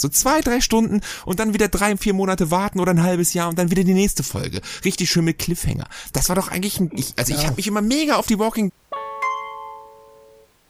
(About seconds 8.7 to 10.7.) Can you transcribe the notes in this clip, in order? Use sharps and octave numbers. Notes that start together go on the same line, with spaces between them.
A4 C#5
C6